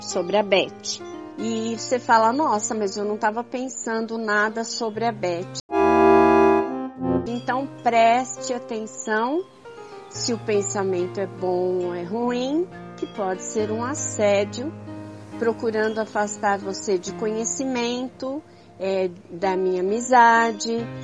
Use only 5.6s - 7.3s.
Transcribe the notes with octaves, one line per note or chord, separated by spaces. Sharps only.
D#2 E4 G4 F5 G#5
C4
F2 B2 F3 C4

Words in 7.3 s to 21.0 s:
Então preste atenção se o pensamento é bom ou é ruim, que pode ser um assédio, procurando afastar você de conhecimento, é, da minha amizade,